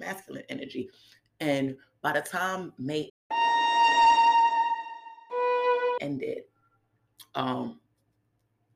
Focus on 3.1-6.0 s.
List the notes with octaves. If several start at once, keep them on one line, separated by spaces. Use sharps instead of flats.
A#5
B4